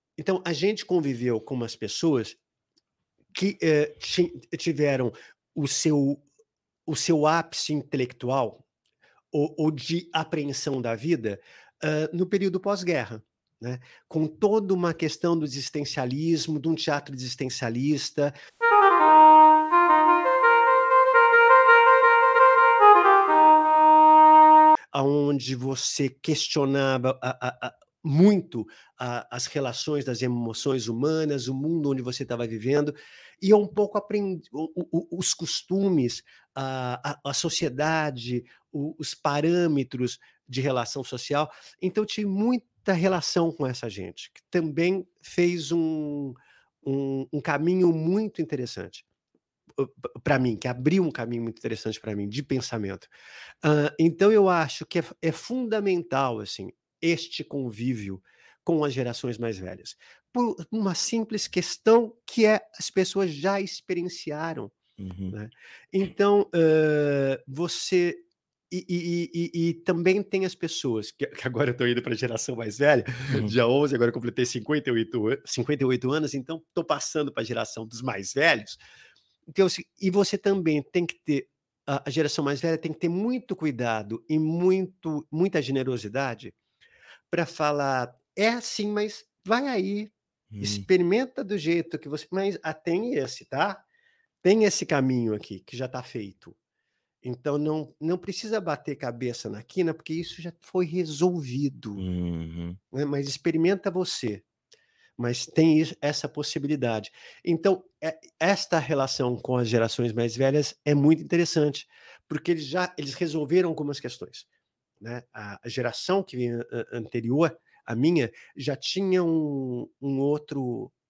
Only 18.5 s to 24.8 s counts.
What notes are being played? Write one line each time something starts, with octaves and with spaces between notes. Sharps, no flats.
A#4
G#4
G4
F4
D#4
F4
D#4
F4
C5
A#4
C5
C5
C5
A#4
A#4
C5
A#4
C5
A#4
C5
A#4
C5
A#4
G#4
F4
G4
D#4
D#4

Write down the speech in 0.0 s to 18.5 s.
Então, a gente conviveu com umas pessoas que eh, tiveram o seu, o seu ápice intelectual ou, ou de apreensão da vida uh, no período pós-guerra. Né? com toda uma questão do existencialismo, de um teatro existencialista,